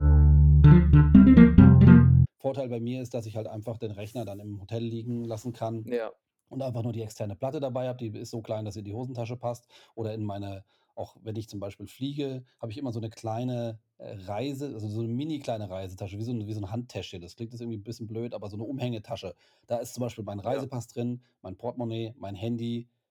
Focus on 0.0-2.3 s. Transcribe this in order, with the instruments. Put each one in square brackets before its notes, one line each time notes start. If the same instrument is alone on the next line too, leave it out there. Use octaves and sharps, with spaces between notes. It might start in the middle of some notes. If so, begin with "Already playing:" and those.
Already playing: [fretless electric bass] D2 D3
D3
F3
D3
G3 C4
C4
F3 A#3
F2 C3 G3 C4
G3
F3 A#3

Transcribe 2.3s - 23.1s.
Vorteil bei mir ist, dass ich halt einfach den Rechner dann im Hotel liegen lassen kann Ja. und einfach nur die externe Platte dabei habe. Die ist so klein, dass sie in die Hosentasche passt oder in meine auch wenn ich zum Beispiel fliege, habe ich immer so 'ne kleine, Reise also, so 'ne mini kleine Reisetasche, wie so 'n wie so 'n Handtäschchen. Das klingt jetzt irgendwie 'n bisschen blöd, aber so 'ne Umhängetasche. Da ist zum Beispiel mein Ja. Reisepass drin, mein Portemonnaie, mein Handy,